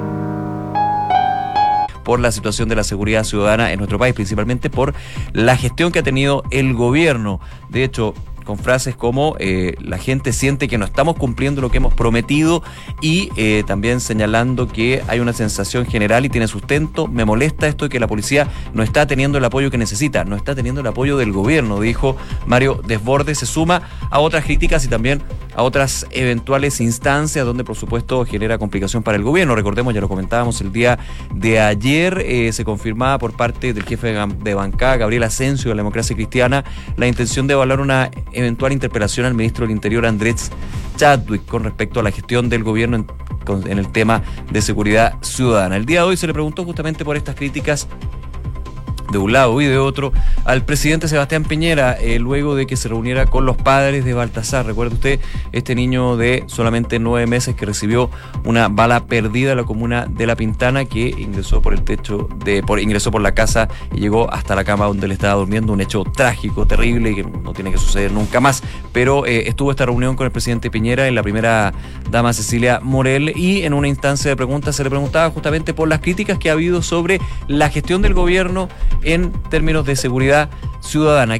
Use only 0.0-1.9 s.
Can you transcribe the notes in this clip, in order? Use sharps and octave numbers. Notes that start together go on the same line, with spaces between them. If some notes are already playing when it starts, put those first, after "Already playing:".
Already playing: G#2 D#3 G3
G#5
F#5
G5
G#5